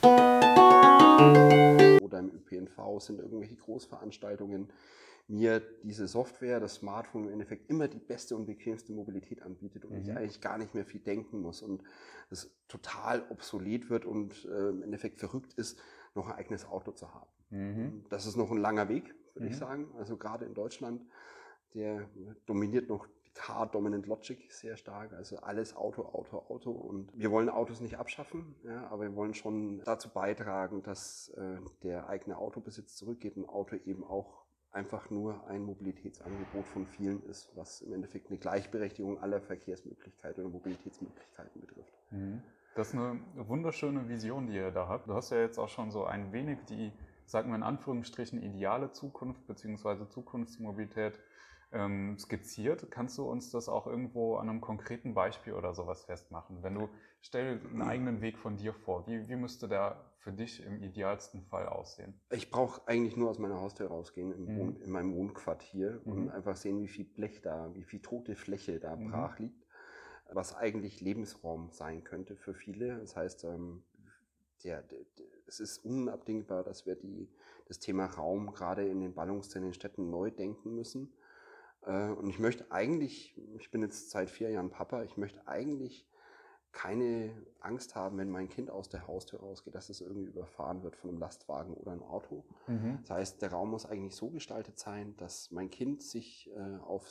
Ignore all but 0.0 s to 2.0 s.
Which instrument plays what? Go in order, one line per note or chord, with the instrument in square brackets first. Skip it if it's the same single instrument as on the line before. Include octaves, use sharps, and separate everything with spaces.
[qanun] B3
D#5
A5
F#4
C#5
C#4
D#4
D3
C5
F#5
G4